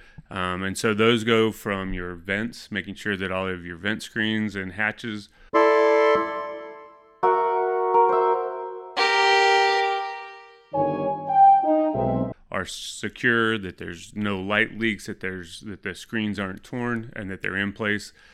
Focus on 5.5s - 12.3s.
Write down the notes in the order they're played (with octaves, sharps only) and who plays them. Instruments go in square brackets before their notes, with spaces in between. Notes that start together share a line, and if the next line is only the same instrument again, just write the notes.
[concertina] E4 A4 D5 C6
[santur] F#4 A#4 E5 F#5
A#4
C5 E5
[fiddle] G4 A#4
[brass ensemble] G1 D#3 C#5 G#5
G5
D#4
B1 G#3 C4 E5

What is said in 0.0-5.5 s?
Um, and so those go from your vents, making sure that all of your vent screens and hatches